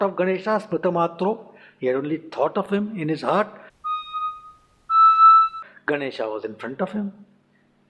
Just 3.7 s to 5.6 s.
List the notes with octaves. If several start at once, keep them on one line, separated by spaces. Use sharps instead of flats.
D#6
E6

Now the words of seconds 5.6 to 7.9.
Ganesha was in front of him.